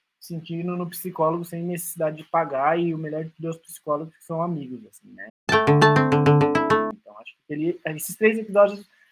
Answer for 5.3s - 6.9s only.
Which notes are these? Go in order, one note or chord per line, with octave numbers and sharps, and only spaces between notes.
A3 G5 A5
D3
A3 A5
C4
D3
D3
D3
E4
A3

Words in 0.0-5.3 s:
sentindo no psicólogo sem necessidade de pagar e o melhor de os psicólogos que são amigos assim, né?